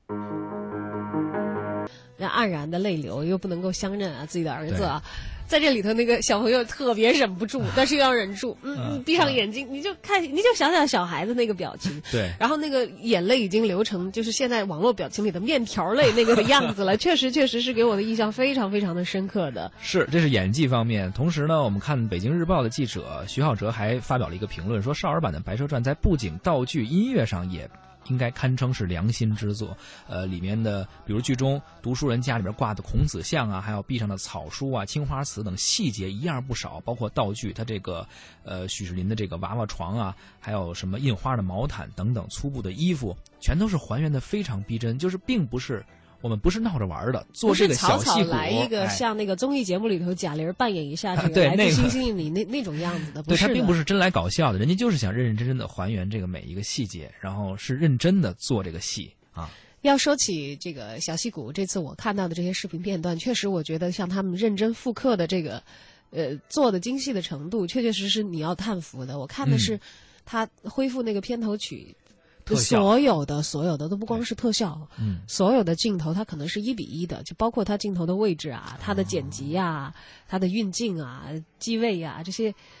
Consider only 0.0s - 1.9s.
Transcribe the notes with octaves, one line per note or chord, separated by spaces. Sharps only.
G#2
D#3
G#3
G#2
G#2
D#3
G#3
G#2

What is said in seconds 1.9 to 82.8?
那黯然的泪流，又不能够相认啊，自己的儿子啊，在这里头那个小朋友特别忍不住，但是又要忍住，嗯，嗯闭上眼睛，你就看，你就想想小孩子那个表情，对然后那个眼泪已经流成就是现在网络表情里的面条泪那个样子了， 确实确实是给我的印象非常非常的深刻的。是，这是演技方面。同时呢，我们看《北京日报》的记者徐浩哲还发表了一个评论，说少儿版的《白蛇传》在布景、道具、音乐上也。应该堪称是良心之作，呃，里面的比如剧中读书人家里边挂的孔子像啊，还有壁上的草书啊、青花瓷等细节一样不少，包括道具，他这个呃许世林的这个娃娃床啊，还有什么印花的毛毯等等粗布的衣服，全都是还原的非常逼真，就是并不是我们不是闹着玩的，做这个小戏骨，来一个哎像那个综艺节目里头贾玲扮演一下这个来对那个自星星里那那种样子的，不对他并不是真来搞笑的，人家就是想认认真真的还原这个每一个细节，然后是认真的做这个戏啊。要说起这个小戏骨，这次我看到的这些视频片段，确实我觉得像他们认真复刻的这个，呃，做的精细的程度，确确实实你要叹服的。我看的是嗯他恢复那个片头曲。所有的所有的都不光是特效，嗯，所有的镜头它可能是一比一的，就包括它镜头的位置啊、它的剪辑啊、它的运镜啊、机位啊这些，